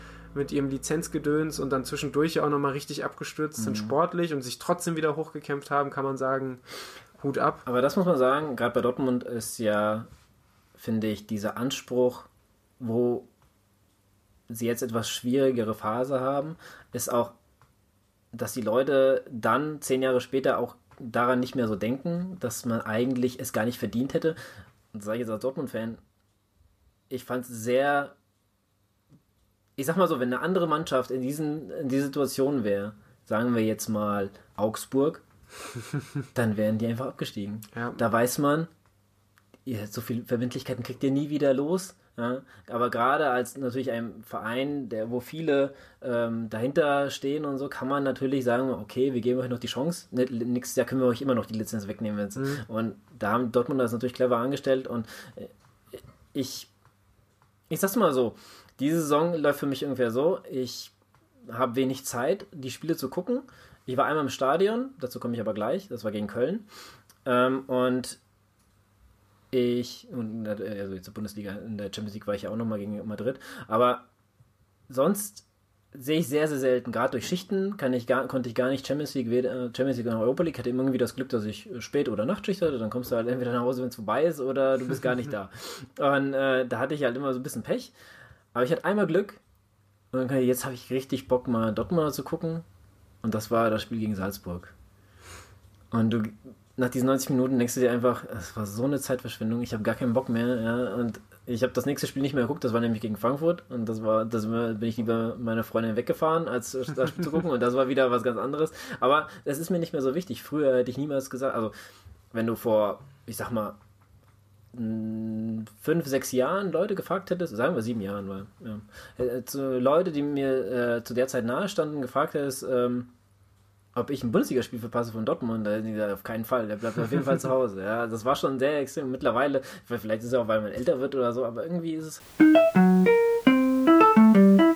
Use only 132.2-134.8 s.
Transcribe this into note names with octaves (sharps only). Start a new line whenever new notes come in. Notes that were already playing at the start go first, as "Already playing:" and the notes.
D#4
E5
F#3
A#4
C4
E4
A4
A3
G3
E4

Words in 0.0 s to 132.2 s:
mit ihrem Lizenzgedöns und dann zwischendurch ja auch nochmal richtig abgestürzt mhm. sind sportlich und sich trotzdem wieder hochgekämpft haben, kann man sagen, Hut ab. Aber das muss man sagen, gerade bei Dortmund ist ja finde ich, dieser Anspruch, wo sie jetzt etwas schwierigere Phase haben, ist auch, dass die Leute dann zehn Jahre später auch daran nicht mehr so denken, dass man eigentlich es gar nicht verdient hätte. Und sage ich jetzt als Dortmund-Fan, ich fand es sehr, ich sag mal so, wenn eine andere Mannschaft in, diesen, in dieser Situation wäre, sagen wir jetzt mal Augsburg, dann wären die einfach abgestiegen. Ja. Da weiß man, ihr, so viel Verbindlichkeiten kriegt ihr nie wieder los. Ja? Aber gerade als natürlich ein Verein, der, wo viele ähm, dahinter stehen und so, kann man natürlich sagen, okay, wir geben euch noch die Chance. Nächstes Jahr können wir euch immer noch die Lizenz wegnehmen. Mhm. Und da haben Dortmund das natürlich clever angestellt und äh, ich, ich sag's mal so, diese Saison läuft für mich ungefähr so, ich habe wenig Zeit, die Spiele zu gucken. Ich war einmal im Stadion, dazu komme ich aber gleich, das war gegen Köln. Ähm, und ich, und also jetzt der Bundesliga, in der Champions League war ich ja auch nochmal gegen Madrid, aber sonst sehe ich sehr, sehr selten. Gerade durch Schichten kann ich gar, konnte ich gar nicht Champions League, Champions League oder Europa League. Hatte immer irgendwie das Glück, dass ich Spät- oder Nachtschicht hatte. Dann kommst du halt entweder nach Hause, wenn es vorbei ist, oder du bist gar nicht da. Und äh, da hatte ich halt immer so ein bisschen Pech. Aber ich hatte einmal Glück. Und dann, jetzt habe ich richtig Bock, mal Dortmund zu gucken. Und das war das Spiel gegen Salzburg. Und du nach diesen 90 Minuten denkst du dir einfach, es war so eine Zeitverschwendung, ich habe gar keinen Bock mehr, ja, und ich habe das nächste Spiel nicht mehr geguckt, das war nämlich gegen Frankfurt und das war, das bin ich lieber meiner Freundin weggefahren, als das Spiel zu gucken und das war wieder was ganz anderes, aber es ist mir nicht mehr so wichtig. Früher hätte ich niemals gesagt, also wenn du vor, ich sag mal, fünf, sechs Jahren Leute gefragt hättest, sagen wir sieben Jahren, weil, ja, äh, zu Leute, die mir äh, zu der Zeit nahe standen, gefragt hättest, ähm, ob ich ein Bundesligaspiel verpasse von Dortmund, da gesagt, auf keinen Fall, der bleibt auf jeden Fall zu Hause. Ja, das war schon sehr extrem. Mittlerweile, vielleicht ist es auch, weil man älter wird oder so, aber irgendwie ist es